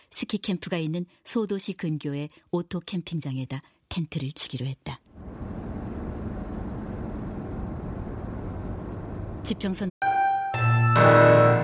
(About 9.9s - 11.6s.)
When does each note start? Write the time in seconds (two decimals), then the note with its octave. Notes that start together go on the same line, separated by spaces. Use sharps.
10.02 G5
10.54 A#2 A5 E6
10.96 G#1 F2 D3 D#3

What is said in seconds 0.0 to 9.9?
스키 캠프가 있는 소도시 근교의 오토 캠핑장에다 텐트를 치기로 했다. 지평선